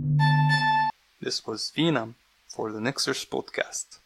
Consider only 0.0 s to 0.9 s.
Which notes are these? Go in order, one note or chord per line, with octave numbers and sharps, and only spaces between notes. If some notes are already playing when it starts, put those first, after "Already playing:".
Already playing: D3 B3
A5
A5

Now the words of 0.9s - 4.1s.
this was Venam for the Nixers podcast.